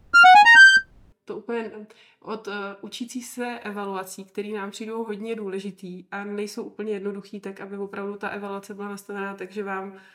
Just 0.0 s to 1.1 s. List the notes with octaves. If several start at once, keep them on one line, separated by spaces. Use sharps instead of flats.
F6
F#5
G#5
A#5
G6